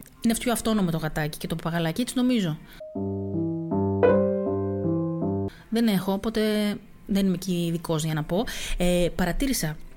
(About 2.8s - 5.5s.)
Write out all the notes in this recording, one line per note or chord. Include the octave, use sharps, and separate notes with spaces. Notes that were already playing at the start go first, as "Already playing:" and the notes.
Already playing: D#5
G2
E3
G2
B4
G3 C5
G2
E3
G2